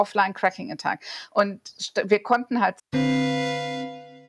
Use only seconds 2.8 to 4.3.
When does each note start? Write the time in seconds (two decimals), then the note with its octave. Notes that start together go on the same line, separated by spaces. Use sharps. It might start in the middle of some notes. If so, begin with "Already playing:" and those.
2.93 D3 C4 B4 F5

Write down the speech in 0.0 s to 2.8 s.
Offline-Cracking-Attack. Und wir konnten halt